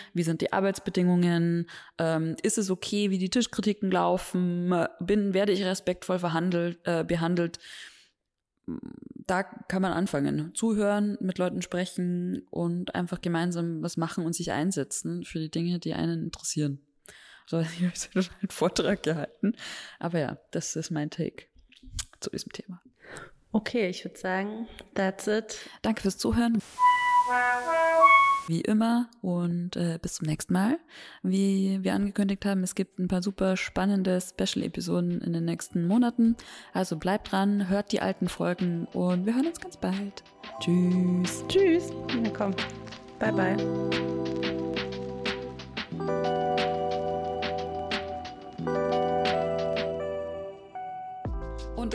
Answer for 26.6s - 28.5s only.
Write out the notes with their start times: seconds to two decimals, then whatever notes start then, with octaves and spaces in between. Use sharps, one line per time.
26.77 B5
27.27 B3
27.65 E4
28.00 C#6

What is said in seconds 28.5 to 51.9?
wie immer, und äh, bis zum nächsten Mal. Wie wir angekündigt haben, es gibt ein paar super spannende Special-Episoden in den nächsten Monaten. Also bleibt dran, hört die alten Folgen und wir hören uns ganz bald. Tschüss. Tschüss. Na komm. Bye, bye. Und